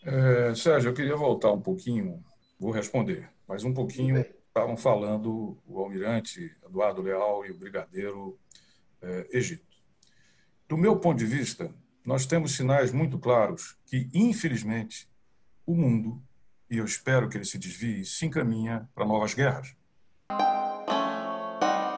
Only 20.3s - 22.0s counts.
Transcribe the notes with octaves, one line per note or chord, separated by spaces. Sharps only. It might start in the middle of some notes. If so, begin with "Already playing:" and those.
Already playing: G#3 C4
G5
F3 A3 C#4
G3 C4 D#4 F#5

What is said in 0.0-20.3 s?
É, Sérgio, eu queria voltar um pouquinho, vou responder, mas um pouquinho estavam falando o almirante Eduardo Leal e o brigadeiro Egito. do meu ponto de vista, nós temos sinais muito claros que, infelizmente, o mundo, e eu espero que ele se desvie, se encaminha para novas guerras.